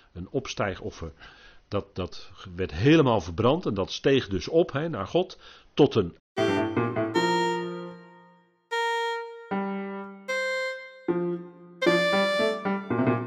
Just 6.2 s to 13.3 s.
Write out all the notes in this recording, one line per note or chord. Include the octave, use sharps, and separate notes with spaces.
A2 G4
G2
A2
A#2
A2
F3 A#4
A#4
G3
C5
F3
C5
F3 D5
G3
A3
G3
A#2
C3
A#2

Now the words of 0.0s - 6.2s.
Een opstijgoffer. Dat, dat werd helemaal verbrand en dat steeg dus op hè, naar God tot een